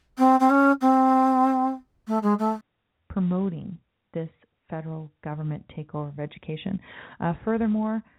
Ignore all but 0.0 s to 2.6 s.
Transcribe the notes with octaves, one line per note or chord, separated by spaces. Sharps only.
C4
C4
C#4
C4
A3
G#3
A3